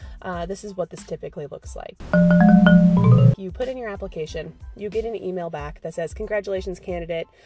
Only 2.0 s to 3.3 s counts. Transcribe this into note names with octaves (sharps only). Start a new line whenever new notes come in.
F3
F3
G#3
F#3
F3
A#2
B2
D3
D#3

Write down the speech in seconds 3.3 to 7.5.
You put in your application, you get an email back that says, Congratulations, candidate.